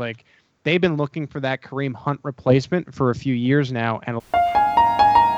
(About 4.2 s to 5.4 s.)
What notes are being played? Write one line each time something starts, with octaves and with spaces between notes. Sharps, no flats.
F5
G#5
A#5
G#5
A#5